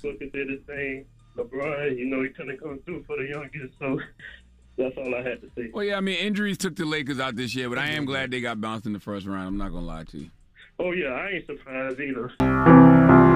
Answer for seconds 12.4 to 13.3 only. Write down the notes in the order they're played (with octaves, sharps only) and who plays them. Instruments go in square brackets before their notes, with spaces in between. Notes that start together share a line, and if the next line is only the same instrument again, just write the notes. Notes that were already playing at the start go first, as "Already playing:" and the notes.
Already playing: [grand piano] C2
C3 E3
[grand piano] C2 [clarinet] F4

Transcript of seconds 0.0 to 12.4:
Devin Booker did his thing. LeBron, you know, he couldn't come through for the youngest, so that's all I had to say. Well, yeah, I mean, injuries took the Lakers out this year, but I am glad they got bounced in the first round. I'm not gonna lie to you. Oh yeah, I ain't surprised either.